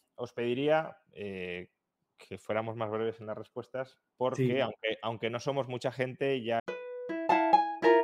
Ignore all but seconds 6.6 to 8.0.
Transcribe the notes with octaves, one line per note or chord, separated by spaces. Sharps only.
B4
E4
E4 F5 F#5 A5
G#5
E4 F4 A#4 A#5